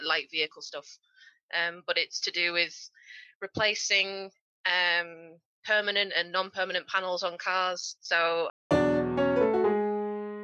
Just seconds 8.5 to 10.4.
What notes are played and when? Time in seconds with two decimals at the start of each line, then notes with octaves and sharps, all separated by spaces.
8.71 E2 B2 F#3 D4 D5
9.17 C#4 C#5
9.36 B4
9.41 A3 A4
9.54 F#4
9.64 G#3 G#4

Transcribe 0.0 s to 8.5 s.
light vehicle stuff. Um, but it's to do with replacing um, permanent and non-permanent panels on cars. So